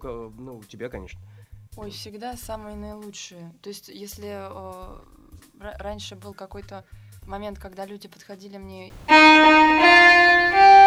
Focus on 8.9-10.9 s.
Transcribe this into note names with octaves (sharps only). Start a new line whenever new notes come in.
D#4
D#4
F4
G4